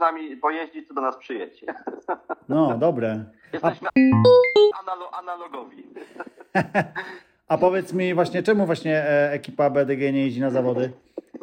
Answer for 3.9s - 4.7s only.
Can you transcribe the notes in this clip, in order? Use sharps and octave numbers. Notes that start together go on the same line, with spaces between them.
C4
A2
B4
C7
G#4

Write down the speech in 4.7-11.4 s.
analo- analogowi. a powiedz mi właśnie, czemu właśnie e, ekipa BDG nie jeździ na zawody?